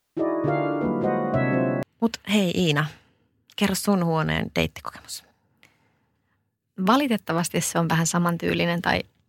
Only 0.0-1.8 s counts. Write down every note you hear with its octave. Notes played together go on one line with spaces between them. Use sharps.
D#4 E4 F#4 G#4 D5 D#5
D3 D4 F4 G4 A#4 F5
F#3 G3 A#3 B4
G#3 F#4 C5 D#5 F#5
C3 D4 C#5 E5
F#3 C4 F4 C5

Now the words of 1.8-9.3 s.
Mutta hei Iina, kerro sun huoneen deittikokemus. Valitettavasti se on vähän samantyylinen tai